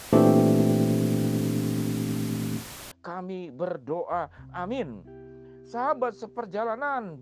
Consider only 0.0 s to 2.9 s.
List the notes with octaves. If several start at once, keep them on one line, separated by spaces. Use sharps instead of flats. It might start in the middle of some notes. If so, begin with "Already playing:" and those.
A#2 E3 A3 C4 D4 G4